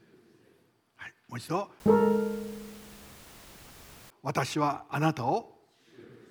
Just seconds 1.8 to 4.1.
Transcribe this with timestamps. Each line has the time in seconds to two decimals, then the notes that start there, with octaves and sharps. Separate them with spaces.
1.86 G#3 A4 A#4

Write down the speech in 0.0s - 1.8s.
はい、もう一度。